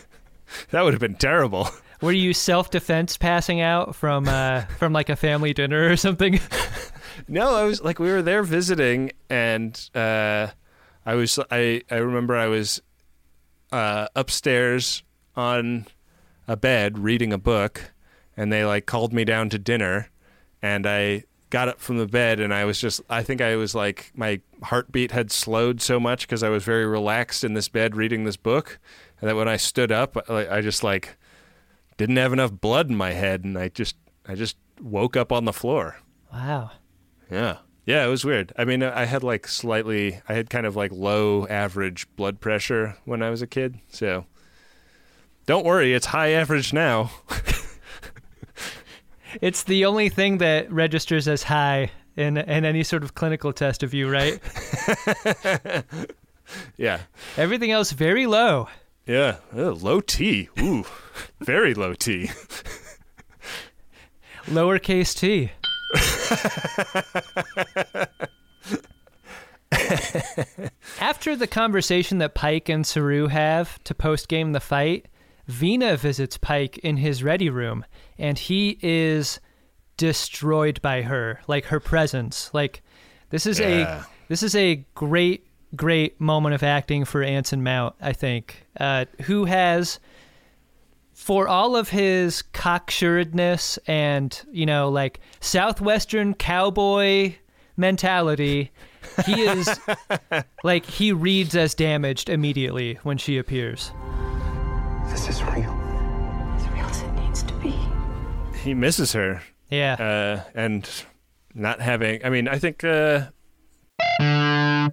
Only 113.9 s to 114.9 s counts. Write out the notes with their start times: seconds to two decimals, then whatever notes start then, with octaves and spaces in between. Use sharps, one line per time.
114.00 E5 F5
114.20 D3